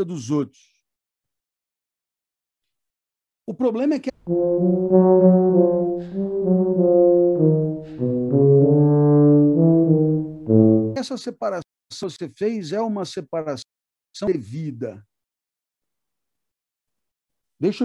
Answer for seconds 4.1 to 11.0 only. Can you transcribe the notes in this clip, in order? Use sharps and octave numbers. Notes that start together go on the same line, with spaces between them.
F3
F#3
F#3
F#3
F3
G3
F#3
F3
D#3
B2
C#3
D3
E3
D#3
A2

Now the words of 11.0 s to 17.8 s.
essa separação você fez é uma separação devida. Deixa